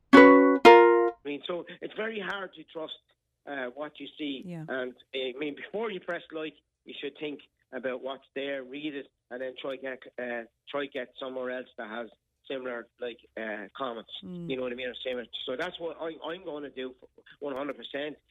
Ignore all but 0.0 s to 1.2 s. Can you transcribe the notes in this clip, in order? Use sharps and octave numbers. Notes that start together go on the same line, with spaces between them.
C#4 F#4 B4
F4 A#4